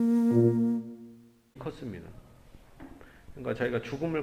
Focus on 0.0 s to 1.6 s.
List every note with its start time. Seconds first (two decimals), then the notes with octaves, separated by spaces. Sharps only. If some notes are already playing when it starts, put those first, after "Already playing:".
Already playing: A#3
0.32 A#2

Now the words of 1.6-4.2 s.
컸습니다. 그러니까 자기가 죽음을